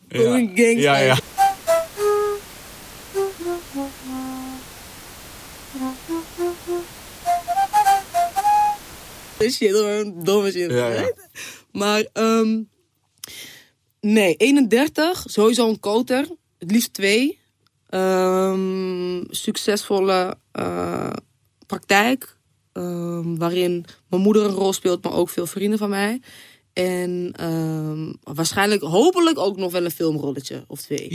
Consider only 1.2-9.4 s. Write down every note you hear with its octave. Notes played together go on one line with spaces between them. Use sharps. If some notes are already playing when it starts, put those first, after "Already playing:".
G5
E5
G#4
G4
E4
F4
C#4
C4
C#4
C4
E4
F4
F4
F5
F5
G5
G#5
G5
F5
G5
G#5